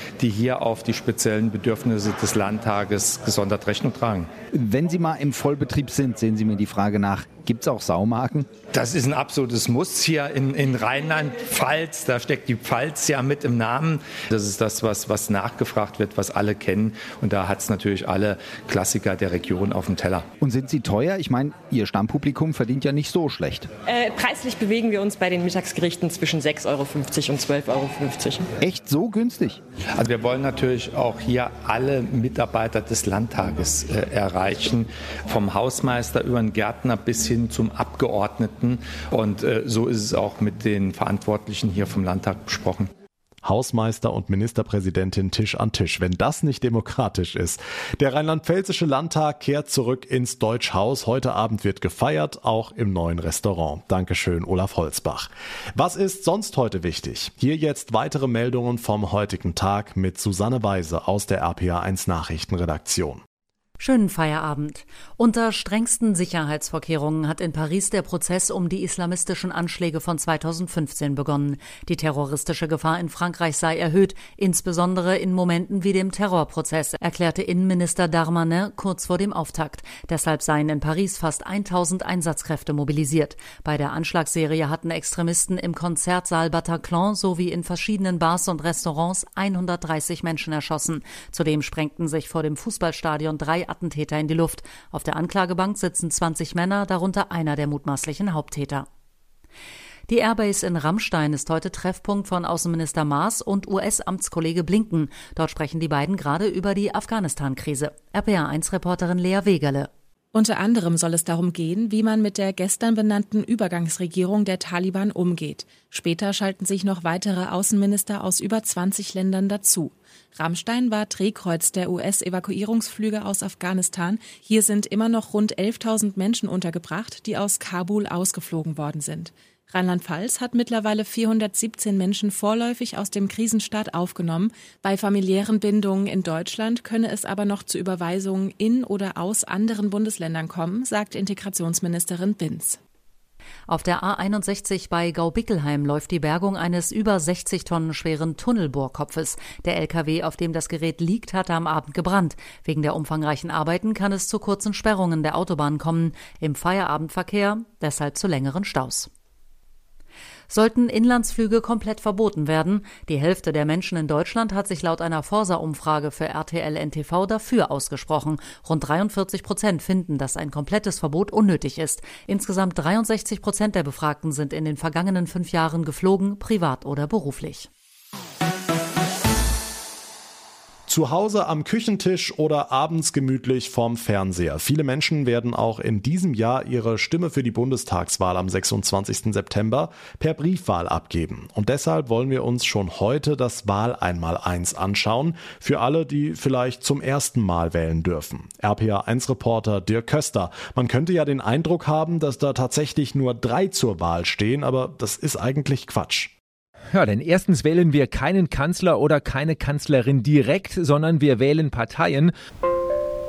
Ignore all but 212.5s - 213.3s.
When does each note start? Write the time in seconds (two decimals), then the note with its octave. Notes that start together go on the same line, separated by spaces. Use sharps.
212.63 F4 C5 C6
212.90 D5